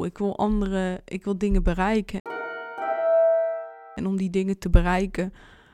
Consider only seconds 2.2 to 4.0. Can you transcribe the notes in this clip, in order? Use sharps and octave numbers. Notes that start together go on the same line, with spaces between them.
A#4 F#5
E5 G5